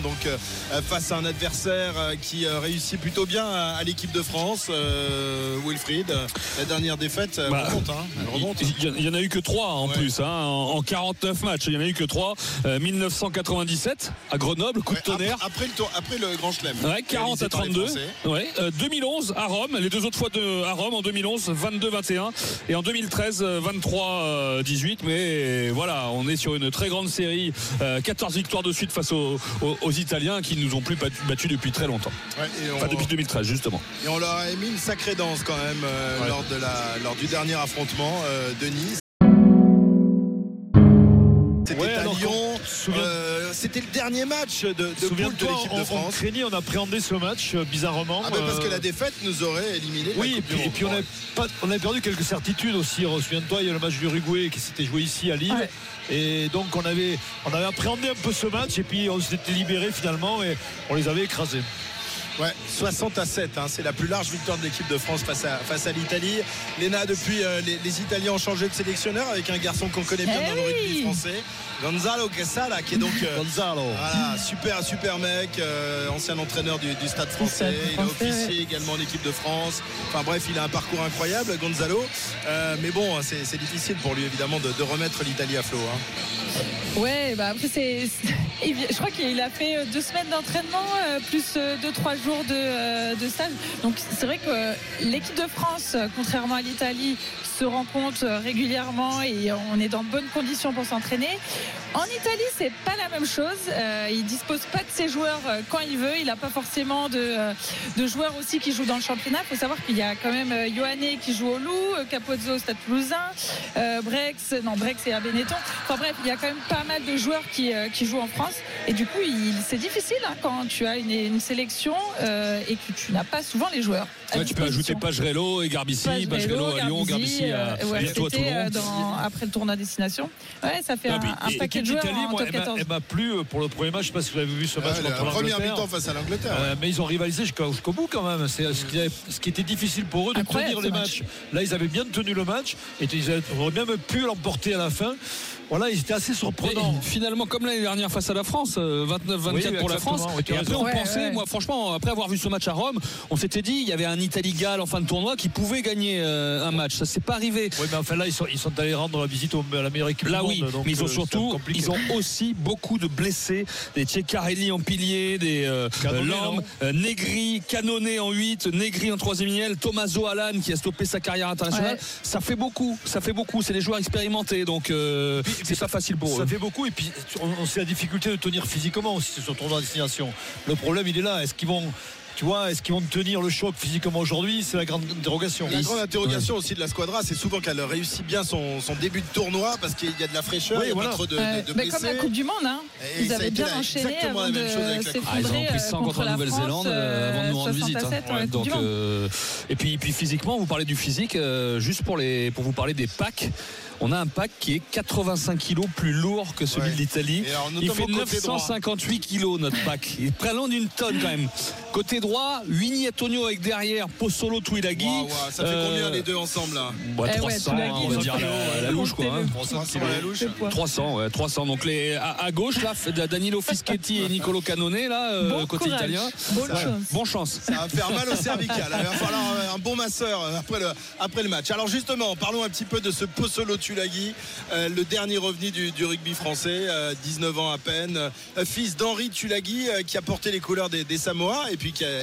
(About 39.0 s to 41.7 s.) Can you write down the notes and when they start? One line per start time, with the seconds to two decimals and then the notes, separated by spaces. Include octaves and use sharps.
39.21 F#3 G#3 B3
40.74 D#2 G#2 D3 G#3